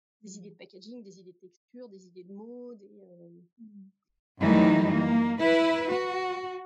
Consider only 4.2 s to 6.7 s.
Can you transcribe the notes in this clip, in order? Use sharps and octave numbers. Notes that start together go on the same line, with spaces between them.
F#2 D#3 E3 G3 A3 D#4
A#3
E4 B4
F#4